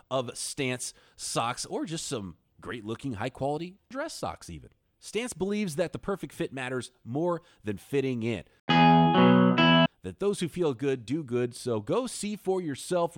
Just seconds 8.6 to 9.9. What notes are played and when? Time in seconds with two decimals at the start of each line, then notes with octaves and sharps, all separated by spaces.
8.69 E2 G#4
9.15 B2 F#3
9.58 E2 E4